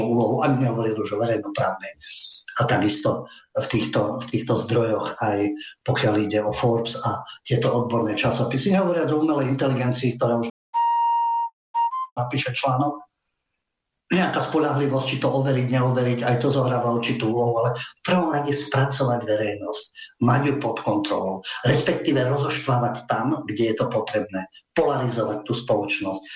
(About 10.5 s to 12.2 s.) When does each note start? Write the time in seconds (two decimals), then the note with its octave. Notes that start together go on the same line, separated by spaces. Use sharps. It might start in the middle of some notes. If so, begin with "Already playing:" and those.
10.74 A#5
11.75 A#5
11.91 C6